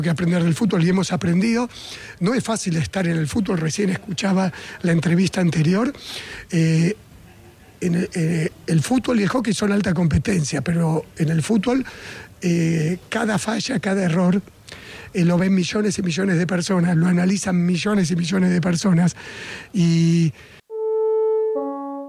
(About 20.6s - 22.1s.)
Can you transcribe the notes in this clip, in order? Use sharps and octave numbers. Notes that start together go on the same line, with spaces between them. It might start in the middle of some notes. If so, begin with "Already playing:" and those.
A4
C#4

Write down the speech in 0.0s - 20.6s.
que aprender del fútbol y hemos aprendido. No es fácil estar en el fútbol, recién escuchaba la entrevista anterior. Eh, en el, eh, el fútbol y el hockey son alta competencia, pero en el fútbol cada falla, cada error lo ven millones y millones de personas, lo analizan millones y millones de personas y,